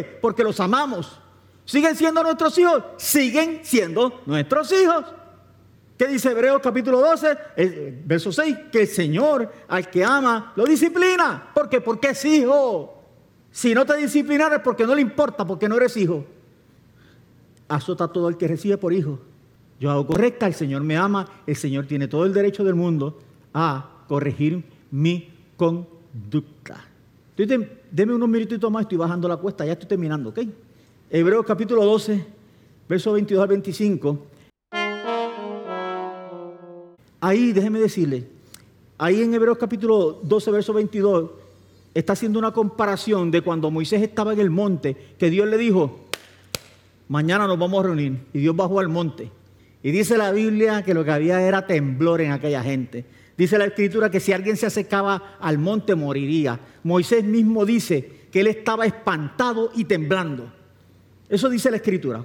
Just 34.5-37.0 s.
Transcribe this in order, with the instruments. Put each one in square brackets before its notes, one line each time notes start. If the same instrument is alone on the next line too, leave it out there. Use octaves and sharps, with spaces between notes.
[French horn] G#3 [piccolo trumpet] F4
[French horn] A#3 [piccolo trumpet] E4
[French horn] G#3
[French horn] F#3 [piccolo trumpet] E4
[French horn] F3
F3